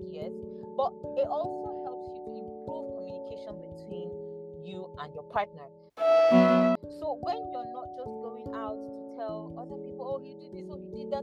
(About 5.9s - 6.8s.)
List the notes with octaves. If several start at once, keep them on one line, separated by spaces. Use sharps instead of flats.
E5
F#3 B3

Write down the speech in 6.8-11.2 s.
So when you're not just going out to tell other people, oh, he did this, oh, he did that,